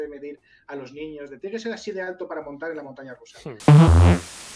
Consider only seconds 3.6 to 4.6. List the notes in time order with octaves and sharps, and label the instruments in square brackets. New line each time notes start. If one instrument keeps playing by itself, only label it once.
[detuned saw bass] D3
E3
E2
F2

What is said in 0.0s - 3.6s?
de medir a los niños, de tiene que ser así de alto para montar en la montaña rusa.